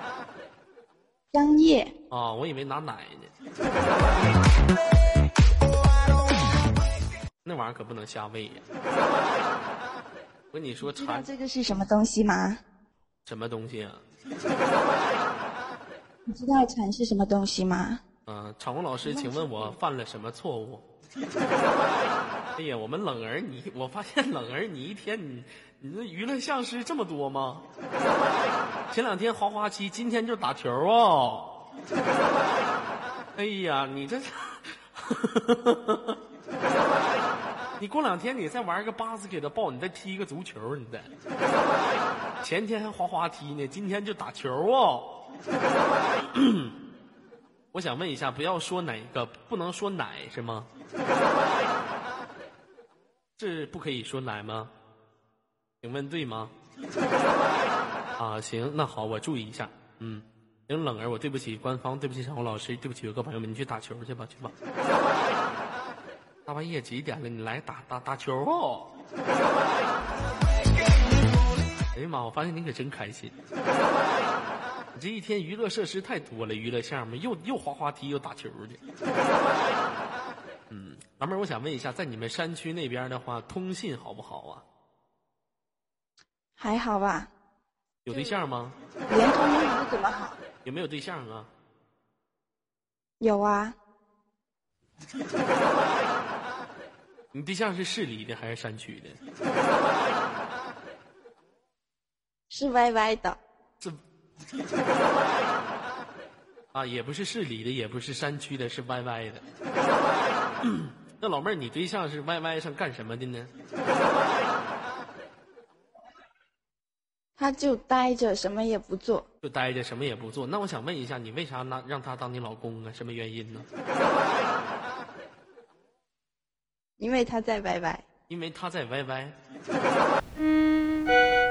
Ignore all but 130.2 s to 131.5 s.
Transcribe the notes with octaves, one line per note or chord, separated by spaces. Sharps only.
D#4
B4 F#5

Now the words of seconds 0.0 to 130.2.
香叶啊，我以为拿奶呢。那玩意儿可不能瞎喂呀！我跟你说，知道这个是什么东西吗？什么东西啊？你知道蚕是什么东西吗？嗯、场控老师，请问我犯了什么错误？哎呀，我们冷儿你，我发现冷儿你一天你你这娱乐项是这么多吗？前两天滑滑梯，今天就打球哦。哎呀，你这你过两天你再玩个巴斯给他抱，你再踢个足球，你再。前天还滑滑梯呢，今天就打球哦。我想问一下，不要说哪个，不能说奶是吗？这不可以说奶吗？请问对吗？啊，行，那好，我注意一下。嗯，行，冷儿，我对不起官方，对不起小红老师，对不起各位朋友们，你去打球去吧，去吧。大半夜几点了？你来打打打球哦！哎呀妈，我发现你可真开心。你这一天娱乐设施太多了，娱乐项目又又滑滑梯又打球去。嗯，老妹儿，我想问一下，在你们山区那边的话，通信好不好啊？还好吧，有对象吗？联通用不怎么好。有没有对象啊？有啊，你对象是市里的还是山区的？是歪歪的，这啊，也不是市里的，也不是山区的，是歪歪的。那老妹儿，你对象是歪歪上干什么的呢？他就待着什么也不做。就待着什么也不做。那我想问一下，你为啥拿让他当你老公啊？什么原因呢？因为他在歪歪，因为他在 YY。